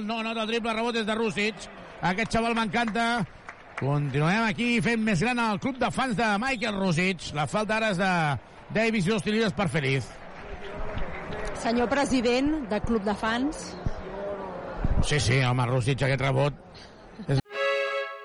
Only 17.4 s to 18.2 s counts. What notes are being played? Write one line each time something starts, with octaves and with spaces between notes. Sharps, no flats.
G#4 C#5 E5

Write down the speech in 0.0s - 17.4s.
no nota el triple, rebot és de Rússic. Aquest xaval m'encanta. Continuem aquí fent més gran el club de fans de Michael Rússic. La falta ara és de Davis i dos per Feliz. Senyor president de club de fans. Sí, sí, home, Rússic, aquest rebot és